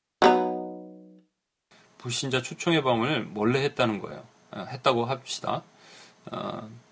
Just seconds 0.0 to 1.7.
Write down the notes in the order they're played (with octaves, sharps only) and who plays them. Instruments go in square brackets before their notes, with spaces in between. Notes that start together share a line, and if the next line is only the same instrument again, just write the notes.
[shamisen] F#3 B3 D#4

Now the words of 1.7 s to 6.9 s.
불신자 초청의 밤을 몰래 했다는 거예요. 어, 했다고 합시다. 어,